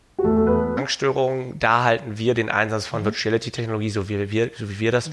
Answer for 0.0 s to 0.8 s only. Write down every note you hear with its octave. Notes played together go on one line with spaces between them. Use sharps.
F#4
E2 A3 A4
A4
B3 B4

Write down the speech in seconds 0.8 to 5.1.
Angststörungen. Da halten wir den Einsatz von mhm. Virtuality-Technologie, so wie wir, so wie wir das mhm.